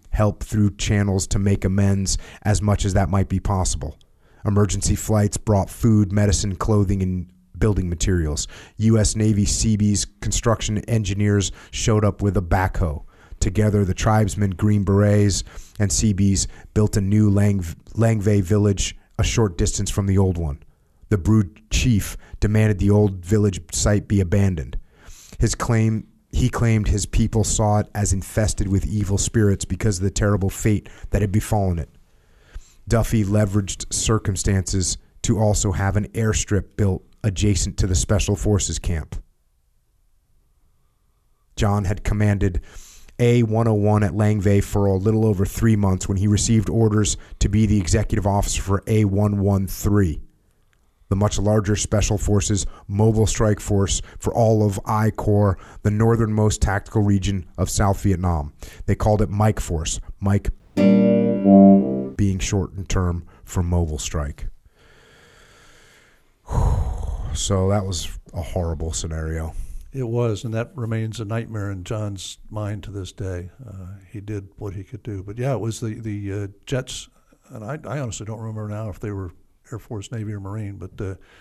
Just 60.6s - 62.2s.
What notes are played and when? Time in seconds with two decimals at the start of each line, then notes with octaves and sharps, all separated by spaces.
60.77 A#2 G3 C#4 D4
61.45 G2
61.80 C2